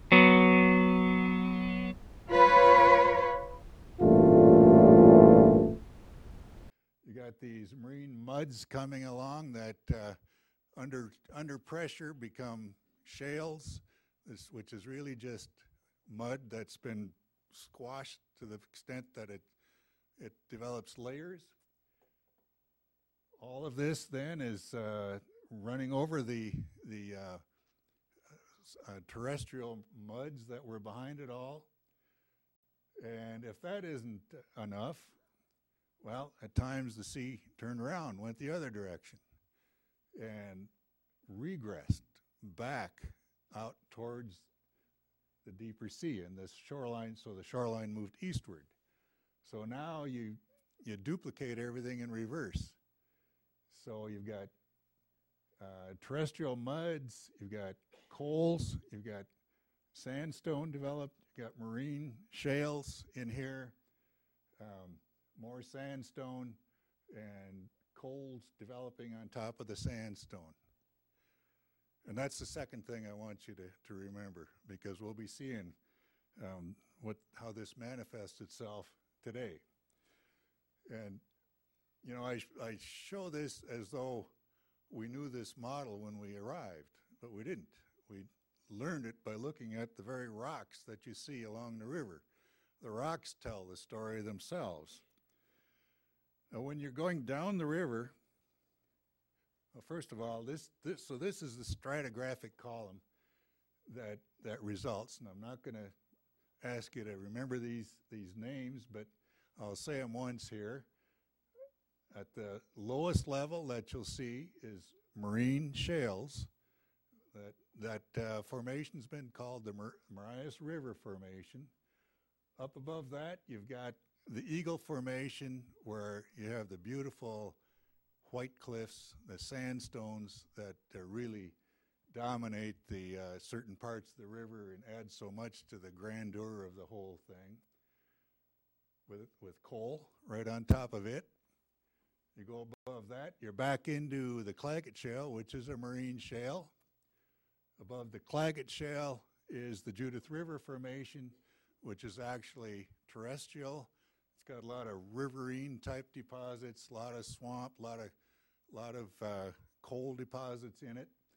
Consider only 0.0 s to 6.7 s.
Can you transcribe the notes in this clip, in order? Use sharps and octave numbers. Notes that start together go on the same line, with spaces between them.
F#3 B3
F4 B4 C#5
A1 G2 A#2 E3 A3 F4